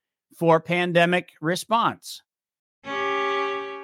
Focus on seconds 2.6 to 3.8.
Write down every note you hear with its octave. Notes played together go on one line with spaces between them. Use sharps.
C#4 G4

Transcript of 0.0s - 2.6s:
for pandemic response.